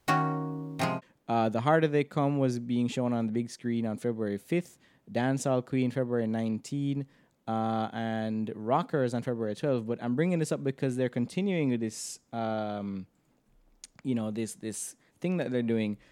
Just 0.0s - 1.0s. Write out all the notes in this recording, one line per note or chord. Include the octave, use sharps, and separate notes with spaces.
D#3 A#3 C#4 F#4
C3 F3 G#3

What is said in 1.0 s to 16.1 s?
Uh, the Harder They Come was being shown on the big screen on February 5th. Dancehall Queen February 19, uh, and Rockers on February 12. But I'm bringing this up because they're continuing this, um, you know, this this thing that they're doing